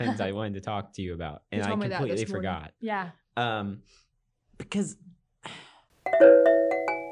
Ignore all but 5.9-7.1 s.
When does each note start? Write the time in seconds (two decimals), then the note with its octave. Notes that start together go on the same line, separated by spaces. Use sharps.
6.06 F#5
6.13 E5
6.20 E4 B4 C#5
6.46 E5
6.71 F#5
6.88 G#5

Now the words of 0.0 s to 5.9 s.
the things I wanted to talk to you about, and I told me that completely forgot. Yeah. Um, because